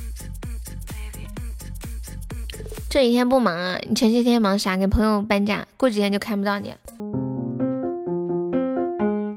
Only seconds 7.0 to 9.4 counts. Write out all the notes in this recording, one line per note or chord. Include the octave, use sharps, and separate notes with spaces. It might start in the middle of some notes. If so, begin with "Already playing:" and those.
Already playing: G#3
C3
A#2
C4
F4
F3
F3
C4
F4
G#3